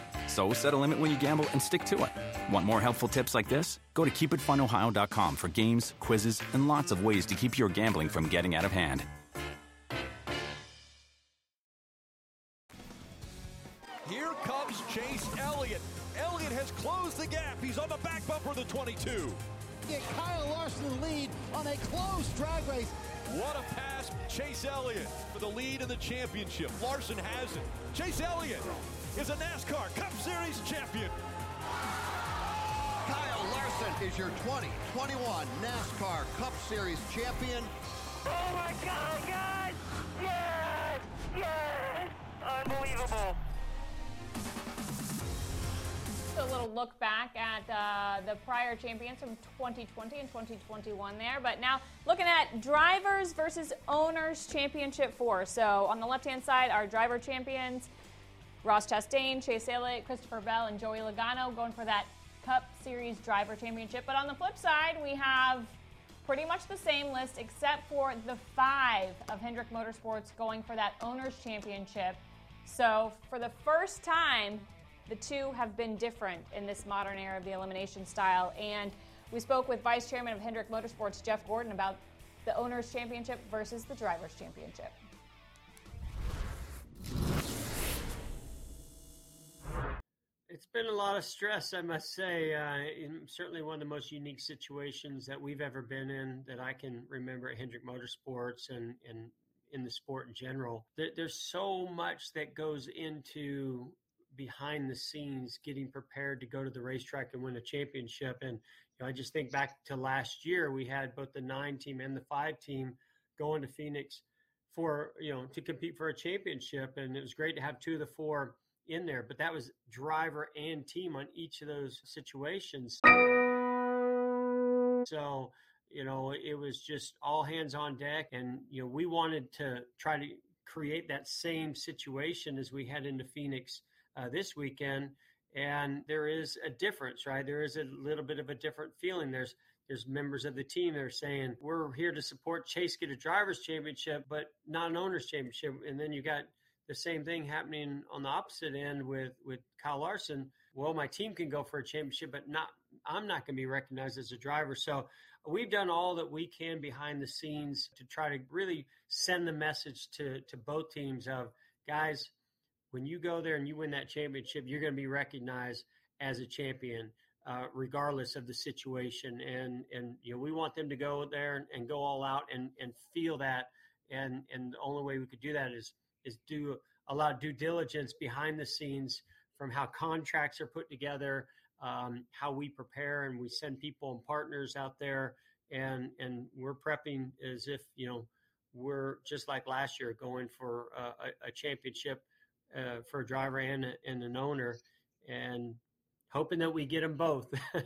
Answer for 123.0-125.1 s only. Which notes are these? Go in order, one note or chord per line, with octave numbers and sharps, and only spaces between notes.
B3 D#6 A#6 D7